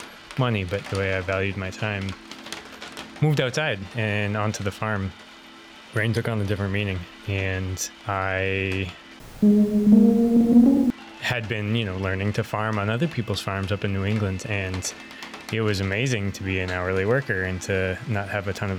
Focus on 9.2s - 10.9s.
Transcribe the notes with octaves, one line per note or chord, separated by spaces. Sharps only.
G#3
A#3
A#3
B3
C#4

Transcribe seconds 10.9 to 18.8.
had been, you know, learning to farm on other people's farms up in New England, and it was amazing to be an hourly worker and to not have a ton of